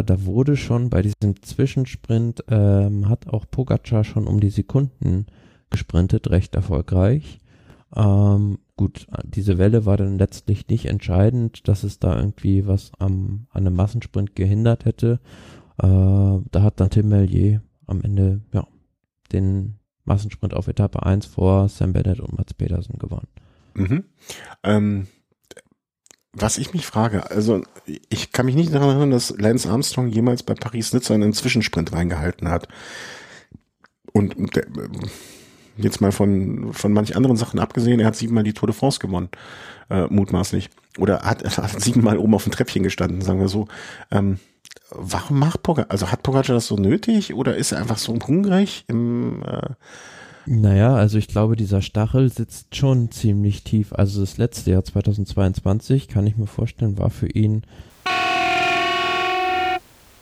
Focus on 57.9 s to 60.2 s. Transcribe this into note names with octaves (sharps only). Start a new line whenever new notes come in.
F4 F#4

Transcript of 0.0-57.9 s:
Da wurde schon bei diesem Zwischensprint, ähm, hat auch Pogacar schon um die Sekunden gesprintet, recht erfolgreich. Ähm, gut, diese Welle war dann letztlich nicht entscheidend, dass es da irgendwie was am, an einem Massensprint gehindert hätte. Äh, da hat dann Tim Mellier am Ende, ja, den Massensprint auf Etappe 1 vor Sam Bennett und Mats Pedersen gewonnen. Mhm. Ähm, was ich mich frage, also ich kann mich nicht daran erinnern, dass Lance Armstrong jemals bei Paris-Nizza einen Zwischensprint reingehalten hat. Und der, Jetzt mal von, von manch anderen Sachen abgesehen, er hat siebenmal die Tour de France gewonnen, äh, mutmaßlich. Oder hat, hat siebenmal oben auf dem Treppchen gestanden, sagen wir so. Ähm, warum macht Pogacar, also hat Pogacar das so nötig oder ist er einfach so hungrig im, äh, Naja, also ich glaube, dieser Stachel sitzt schon ziemlich tief. Also das letzte Jahr 2022, kann ich mir vorstellen, war für ihn